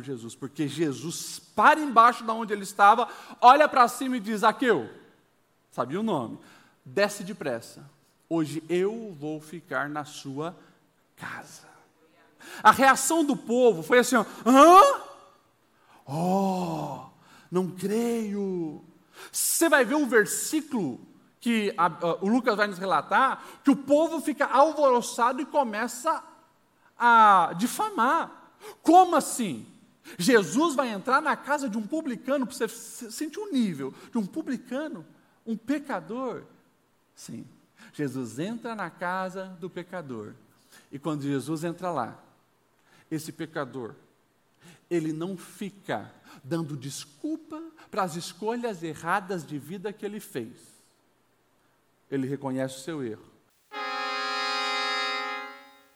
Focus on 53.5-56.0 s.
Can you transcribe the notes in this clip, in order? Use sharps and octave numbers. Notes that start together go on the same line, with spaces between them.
C4 C#4 G#4